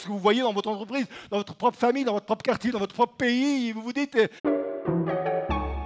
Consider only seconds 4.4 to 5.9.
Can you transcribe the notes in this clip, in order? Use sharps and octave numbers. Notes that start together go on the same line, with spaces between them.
D4 F4 G4 A#4 C#5 E5
E3 F3 E4 F#4
G4 C#5 D#5 F#5
A4 C#5 F#5 G5
C#2 D#4 G#5 C#6